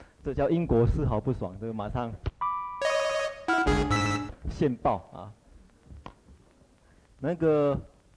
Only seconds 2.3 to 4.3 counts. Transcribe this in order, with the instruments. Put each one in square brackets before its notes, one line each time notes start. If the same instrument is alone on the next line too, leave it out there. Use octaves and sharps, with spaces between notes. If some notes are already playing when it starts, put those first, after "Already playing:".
[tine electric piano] B5 D6
[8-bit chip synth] C#5 D#5
[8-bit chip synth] E4 [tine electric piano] F#5 F6
[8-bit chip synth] G1 C#2 G#4 [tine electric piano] D4 G#5
[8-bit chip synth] G#2 E6 B6